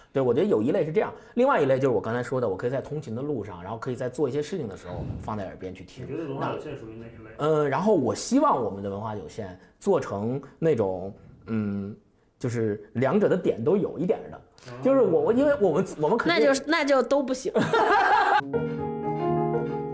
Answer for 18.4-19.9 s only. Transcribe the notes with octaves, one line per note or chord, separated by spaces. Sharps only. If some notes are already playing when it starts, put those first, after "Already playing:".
Already playing: C#3
D#2 A#4
D#2 G#4
D#3 G#4
F4
D#2
G#4
C#3 A#4
G#4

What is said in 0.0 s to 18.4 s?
对，我觉得有一类是这样，另外一类就是我刚才说的，我可以在通勤的路上，然后可以在做一些事情的时候放在耳边去听。你觉得文化有限属于哪一类？嗯，然后我希望我们的文化有限做成那种，嗯，就是两者的点都有一点的，就是我我因为我们我们肯定那就那就都不行。